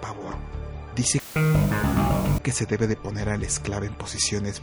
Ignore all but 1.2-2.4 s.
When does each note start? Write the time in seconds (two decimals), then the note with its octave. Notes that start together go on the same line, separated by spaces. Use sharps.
1.36 D#3
1.54 G1
1.71 G#2
1.83 C#2
1.96 B1
2.09 F#1
2.25 G1